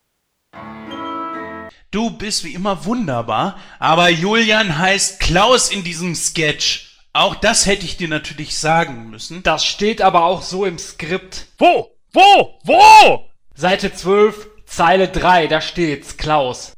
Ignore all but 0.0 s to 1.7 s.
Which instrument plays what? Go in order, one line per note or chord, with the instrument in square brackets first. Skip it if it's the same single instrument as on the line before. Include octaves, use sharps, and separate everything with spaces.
[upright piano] D2 A2
[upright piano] D#3 C#4 G7 [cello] E4
[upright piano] F2 A3 A#6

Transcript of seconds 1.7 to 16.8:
du bist wie immer wunderbar, aber Julian heißt Klaus in diesem Sketch. Auch das hätte ich dir natürlich sagen müssen. Das steht aber auch so im Skript. Wo? Wo? Wo? Seite 12, Zeile 3, da steht's, Klaus.